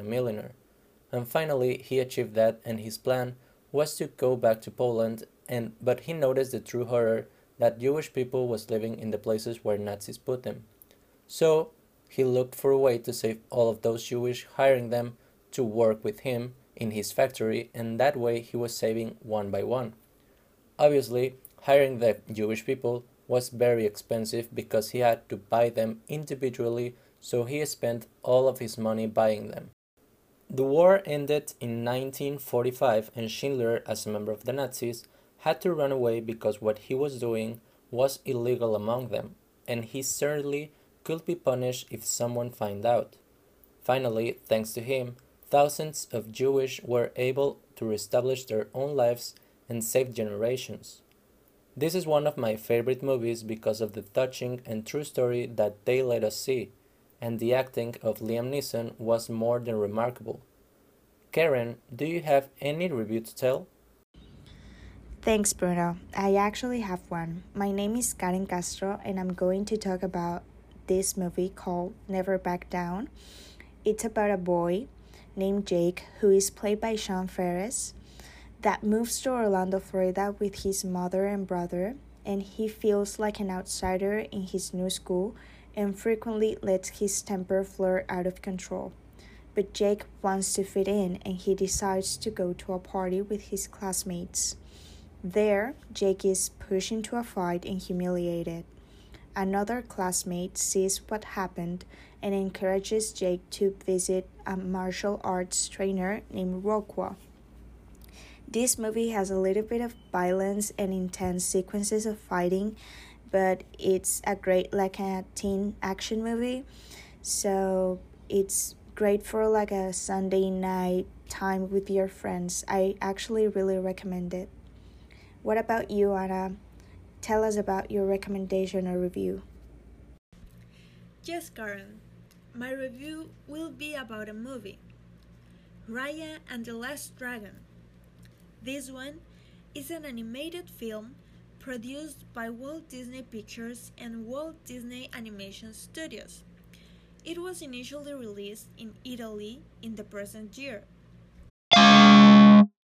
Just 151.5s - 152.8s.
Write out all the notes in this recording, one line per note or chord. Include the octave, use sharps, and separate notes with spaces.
G#3 F5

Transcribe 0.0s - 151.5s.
millionaire. And finally, he achieved that and his plan was to go back to Poland and but he noticed the true horror that Jewish people was living in the places where Nazis put them. So, he looked for a way to save all of those Jewish hiring them to work with him in his factory and that way he was saving one by one. Obviously, hiring the Jewish people was very expensive because he had to buy them individually, so he spent all of his money buying them. The war ended in 1945 and Schindler, as a member of the Nazis, had to run away because what he was doing was illegal among them, and he certainly could be punished if someone found out. Finally, thanks to him, thousands of Jewish were able to reestablish their own lives and save generations. This is one of my favorite movies because of the touching and true story that they let us see, and the acting of Liam Neeson was more than remarkable. Karen, do you have any review to tell? Thanks, Bruno. I actually have one. My name is Karen Castro, and I'm going to talk about this movie called Never Back Down. It's about a boy named Jake who is played by Sean Faris that moves to Orlando, Florida with his mother and brother, and he feels like an outsider in his new school and frequently lets his temper flare out of control. But Jake wants to fit in and he decides to go to a party with his classmates. There, Jake is pushed into a fight and humiliated. Another classmate sees what happened and encourages Jake to visit a martial arts trainer named Rockwell. This movie has a little bit of violence and intense sequences of fighting, but it's a great like a teen action movie. So it's great for like a Sunday night time with your friends. I actually really recommend it. What about you, Anna? Tell us about your recommendation or review. Yes, Karen. My review will be about a movie Raya and the Last Dragon. This one is an animated film produced by Walt Disney Pictures and Walt Disney Animation Studios. It was initially released in Italy in the present year.